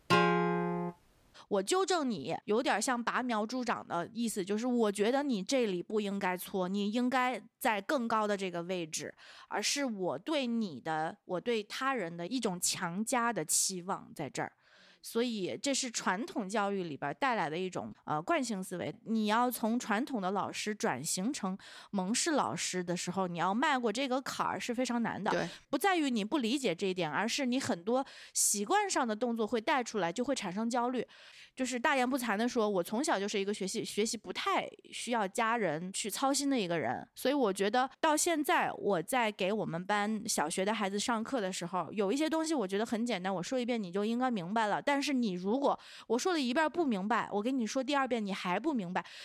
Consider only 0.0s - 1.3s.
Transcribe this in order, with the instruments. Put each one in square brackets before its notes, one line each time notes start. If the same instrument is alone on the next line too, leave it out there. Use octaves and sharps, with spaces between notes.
[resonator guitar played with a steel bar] F3 G#4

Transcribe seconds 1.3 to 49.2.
我纠正你，有点像拔苗助长的意思，就是我觉得你这里不应该错，你应该在更高的这个位置，而是我对你的，我对他人的一种强。加的期望在这儿。所以这是传统教育里边带来的一种呃惯性思维。你要从传统的老师转型成蒙氏老师的时候，你要迈过这个坎儿是非常难的。对，不在于你不理解这一点，而是你很多习惯上的动作会带出来，就会产生焦虑。就是大言不惭的说，我从小就是一个学习学习不太需要家人去操心的一个人。所以我觉得到现在我在给我们班小学的孩子上课的时候，有一些东西我觉得很简单，我说一遍你就应该明白了。但但是你如果我说了一遍不明白，我跟你说第二遍你还不明白，